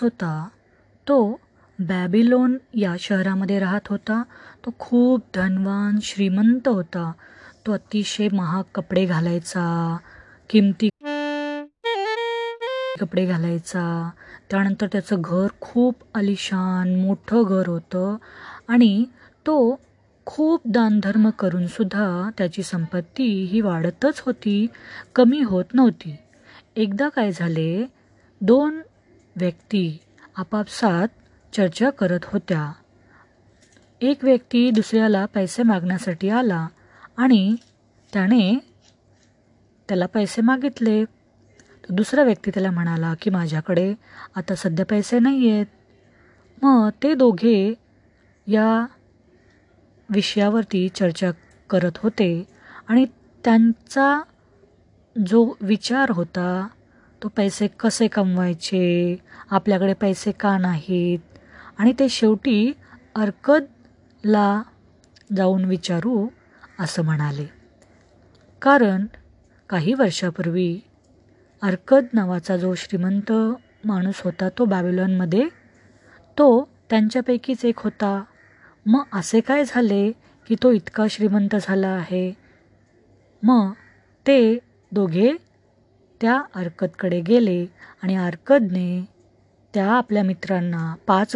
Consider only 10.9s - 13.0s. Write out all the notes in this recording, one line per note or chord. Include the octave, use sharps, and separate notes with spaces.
D4
A#4
G4
A4
A#4
A#4
C5